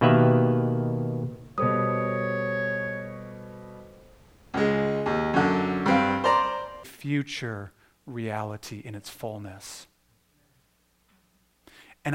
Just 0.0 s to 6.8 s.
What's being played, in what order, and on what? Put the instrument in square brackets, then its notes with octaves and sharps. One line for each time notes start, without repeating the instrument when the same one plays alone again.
[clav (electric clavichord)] B2 D#3 A#3 G4 B4 E5
[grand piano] B2 G3 [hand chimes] A4 C5 D#6 [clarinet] C#5
[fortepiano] C#2 G#3
D#2
F#2 D3
G2 C4 F5
C5 D5 A#5 C6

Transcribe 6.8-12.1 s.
future reality in its fullness. And